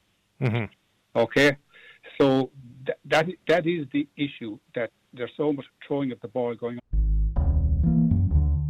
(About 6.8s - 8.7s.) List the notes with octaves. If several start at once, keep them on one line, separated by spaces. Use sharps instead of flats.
G#1
D#1 C2
E3 A#3
F#2
D2 D3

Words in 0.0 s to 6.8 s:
Mm-hmm. Okay, so th- that that is the issue that there's so much throwing of the ball going